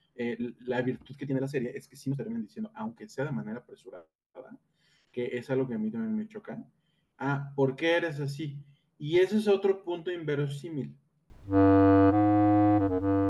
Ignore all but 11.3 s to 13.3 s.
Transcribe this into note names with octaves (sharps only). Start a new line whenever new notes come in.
G2
G#2
G2
F#2
G2